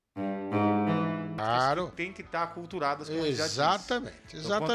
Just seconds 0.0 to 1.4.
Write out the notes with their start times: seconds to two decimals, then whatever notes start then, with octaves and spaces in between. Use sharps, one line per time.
0.17 G2
0.52 G#2
0.87 E3